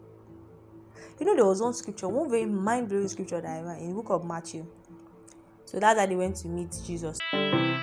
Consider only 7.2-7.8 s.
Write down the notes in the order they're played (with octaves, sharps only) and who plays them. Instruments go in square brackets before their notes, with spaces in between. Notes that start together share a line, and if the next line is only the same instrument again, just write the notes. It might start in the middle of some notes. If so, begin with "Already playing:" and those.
Already playing: [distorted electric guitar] E4
[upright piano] D3 G3
C3 E3